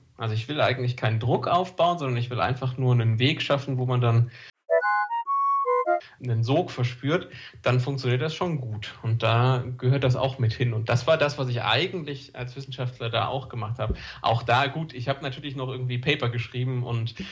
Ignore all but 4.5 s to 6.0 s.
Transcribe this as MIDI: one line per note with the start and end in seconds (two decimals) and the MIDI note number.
4.69 4.78 71
4.69 4.78 74
4.69 4.78 76
4.82 5.03 80
4.82 5.03 84
4.82 5.03 90
5.09 5.19 82
5.26 5.64 85
5.66 5.80 71
5.66 5.80 84
5.85 5.94 65
5.85 5.94 75
5.85 5.94 77